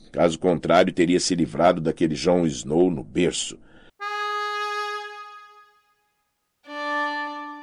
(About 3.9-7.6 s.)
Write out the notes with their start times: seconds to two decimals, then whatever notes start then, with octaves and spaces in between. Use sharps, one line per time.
4.01 G#4
6.67 D4 D5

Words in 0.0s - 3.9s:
caso contrário teria se livrado daquele Jon Snow no berço.